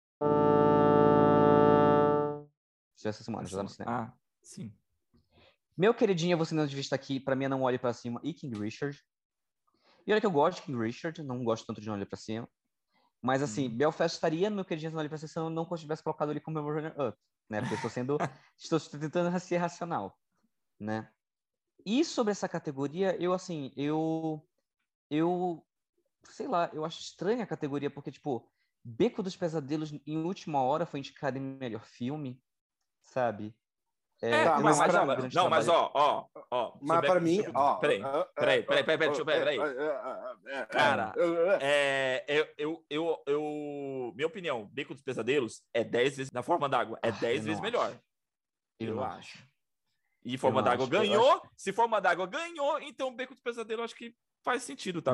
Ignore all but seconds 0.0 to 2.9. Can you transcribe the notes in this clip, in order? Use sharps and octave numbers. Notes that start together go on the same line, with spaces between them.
A1 D3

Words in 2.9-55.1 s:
Estreou essa semana, já tá no cinema. Ah, sim. Meu queridinho, você não devia estar aqui, pra mim é Não Olhe Pra Cima e King Richard. E olha que eu gosto de King Richard, não gosto tanto de Não Olhe Pra Cima. Mas assim, Belfast estaria no meu queridinho Não Olhe Pra Cima se eu não tivesse colocado ele como meu runner-up, né? Porque eu estou sendo, estou tentando ser racional, né? E sobre essa categoria, eu assim, eu, eu, sei lá, eu acho estranha a categoria, porque tipo, Beco dos Pesadelos em última hora foi indicado em melhor filme, sabe? É, Tá, não, mas mas, pra- um não, mas ó, ó, ó. Mas para mim, ó. Peraí, ah, peraí, ah, peraí, peraí, peraí, deixa eu ver, ah, peraí. ah, ah, ah, Cara, ah, ah, É, eu, eu, eu, eu- minha opinião, Beco dos Pesadelos é 10 vezes, na forma d'água, é Ah, 10 eu vezes melhor. acho. Eu, não acho. E Forma d'Água acho, ganhou. Se Forma d'Água ganhou, então Beco do Pesadelo eu acho que faz sentido, tá?